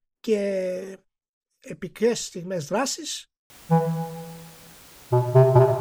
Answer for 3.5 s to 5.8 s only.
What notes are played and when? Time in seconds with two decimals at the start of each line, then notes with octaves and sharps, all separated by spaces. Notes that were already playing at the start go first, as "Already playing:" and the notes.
3.70 E3
5.12 B2
5.35 C3
5.55 B2
5.59 C3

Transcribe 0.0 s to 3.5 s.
και επικές στιγμές δράσης